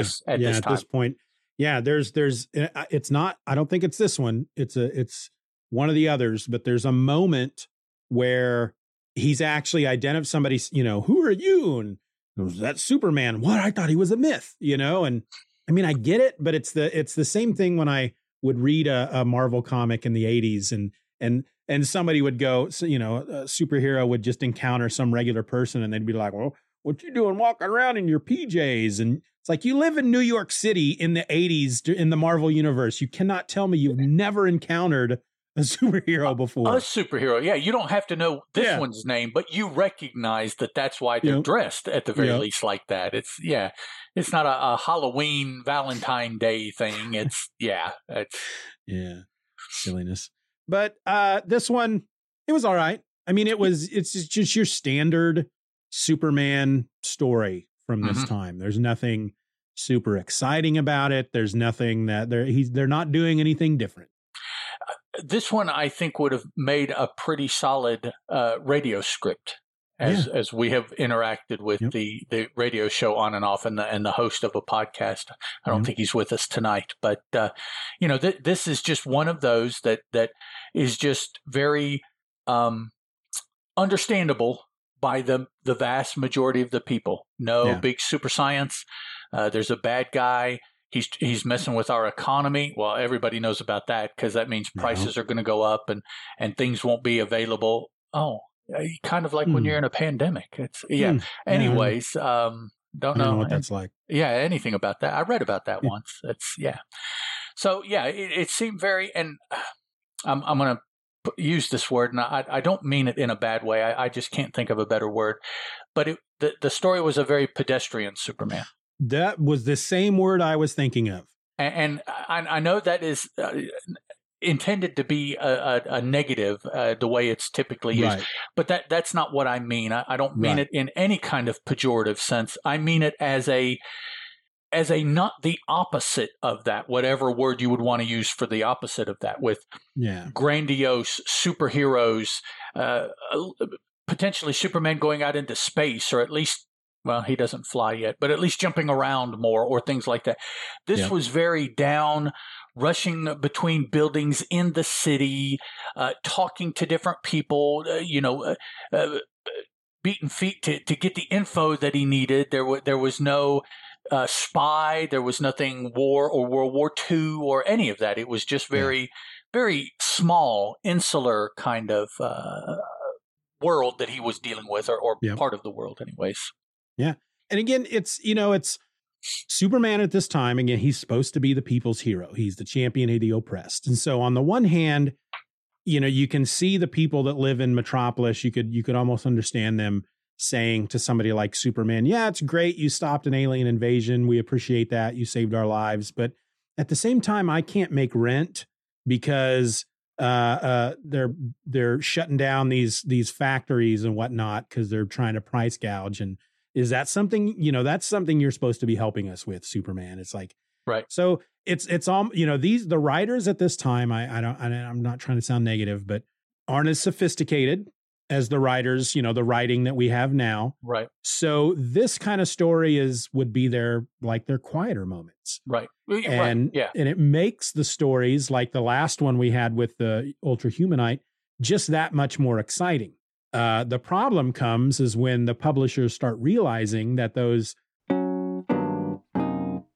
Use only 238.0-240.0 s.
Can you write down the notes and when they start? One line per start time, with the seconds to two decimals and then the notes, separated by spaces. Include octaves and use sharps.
238.10 F#3 C#4
238.69 G2 D#3 F#3 A#3 B3 D4
239.35 F#2 C3 A#3 D#4